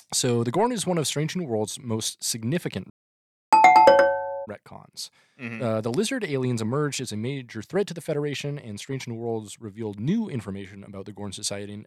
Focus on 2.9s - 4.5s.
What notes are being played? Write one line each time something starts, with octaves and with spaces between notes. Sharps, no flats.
A5
F#5
A5
C#5
C#5